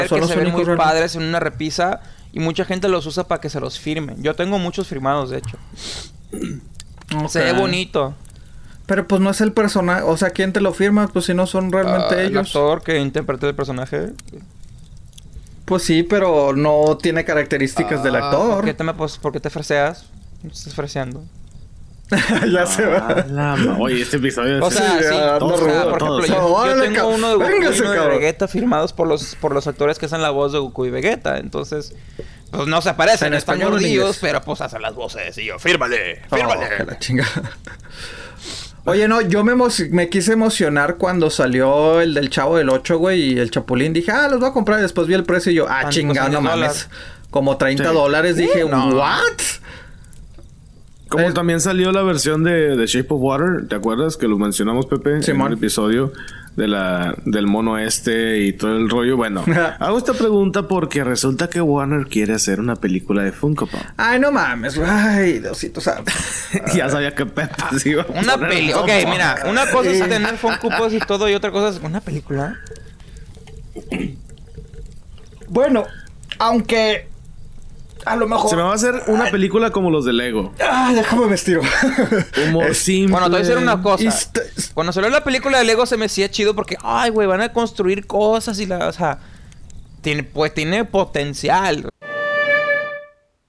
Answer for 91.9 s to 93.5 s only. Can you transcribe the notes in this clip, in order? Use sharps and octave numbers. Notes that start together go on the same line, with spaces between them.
D5